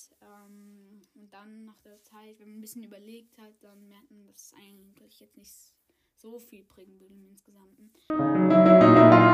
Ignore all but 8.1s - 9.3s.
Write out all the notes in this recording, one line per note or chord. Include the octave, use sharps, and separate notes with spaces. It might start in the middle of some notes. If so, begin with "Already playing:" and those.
Already playing: D#4
C#3
F#3
F#3 E4
F#3 E4
A#2 D#4
A#2 E4
F4